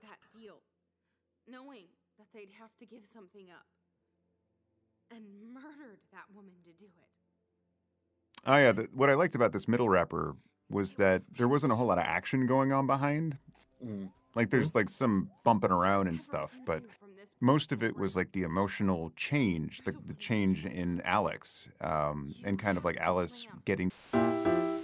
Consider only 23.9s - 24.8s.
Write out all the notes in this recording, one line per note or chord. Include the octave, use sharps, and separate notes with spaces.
A#2 E4 G4
F3 E4 G4